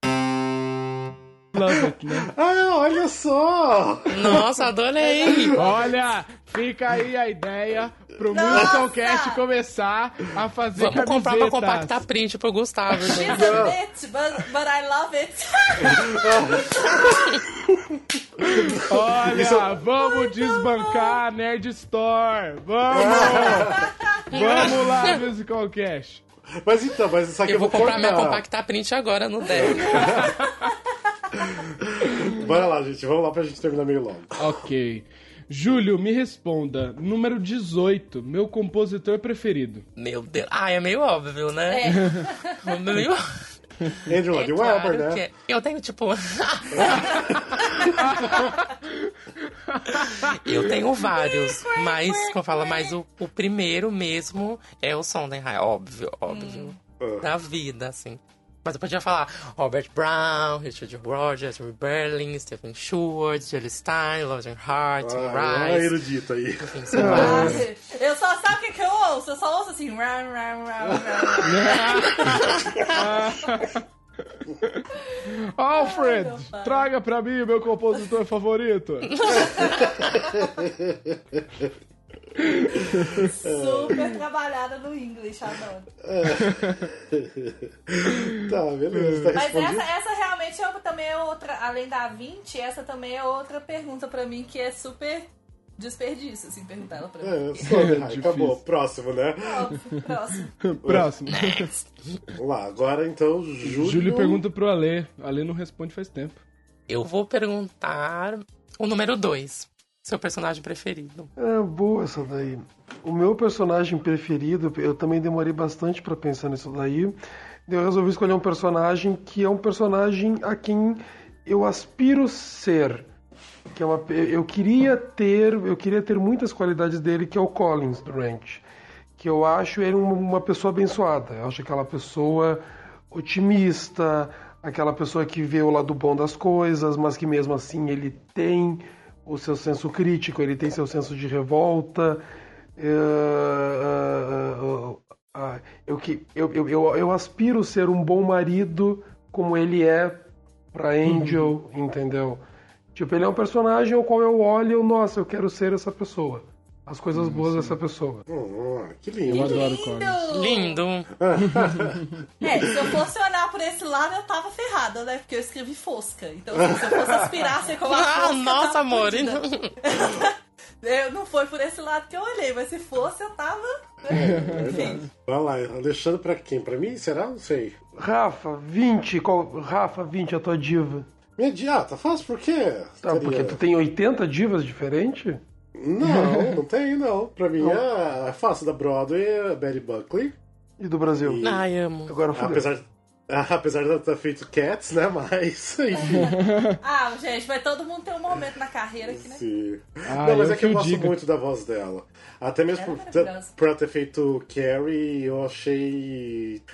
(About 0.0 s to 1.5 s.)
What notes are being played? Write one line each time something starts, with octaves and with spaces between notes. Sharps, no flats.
C3